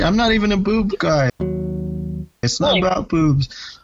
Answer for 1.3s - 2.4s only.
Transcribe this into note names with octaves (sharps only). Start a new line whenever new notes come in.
D#2 F#3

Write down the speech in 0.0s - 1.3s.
I'm not even a boob guy.